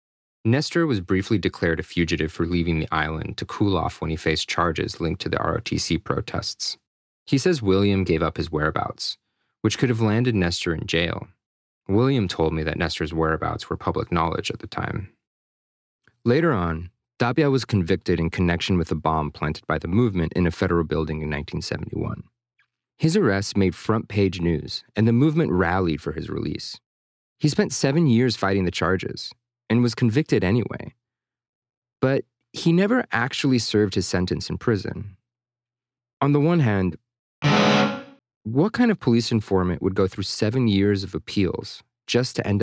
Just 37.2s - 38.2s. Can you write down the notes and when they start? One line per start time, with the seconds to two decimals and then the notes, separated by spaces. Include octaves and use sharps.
37.44 D3
37.47 G#3
37.51 B3
37.54 C#4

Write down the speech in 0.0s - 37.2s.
Nestor was briefly declared a fugitive for leaving the island to cool off when he faced charges linked to the ROTC protests. He says William gave up his whereabouts, which could have landed Nestor in jail. William told me that Nestor's whereabouts were public knowledge at the time. Later on, Tapia was convicted in connection with a bomb planted by the movement in a federal building in 1971. His arrest made front page news, and the movement rallied for his release. He spent seven years fighting the charges, and was convicted anyway. But he never actually served his sentence in prison. On the one hand,